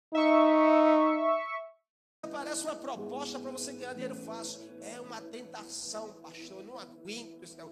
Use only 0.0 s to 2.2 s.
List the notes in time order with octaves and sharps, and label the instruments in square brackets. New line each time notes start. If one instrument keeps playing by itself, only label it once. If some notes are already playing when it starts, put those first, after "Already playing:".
[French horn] D#4 [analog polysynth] E5 C#6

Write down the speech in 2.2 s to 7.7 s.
aparece uma proposta para você ganhar dinheiro fácil. É uma tentação, pastor. Eu não aguento.